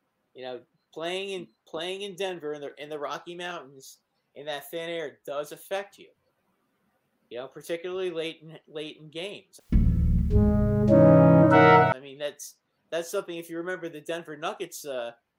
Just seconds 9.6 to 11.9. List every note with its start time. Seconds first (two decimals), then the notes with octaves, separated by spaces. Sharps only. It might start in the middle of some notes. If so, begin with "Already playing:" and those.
9.72 D1 E3
10.33 G#2 C3 G#3
10.90 E3 C#4 D#4
11.51 A#4 E5 F#5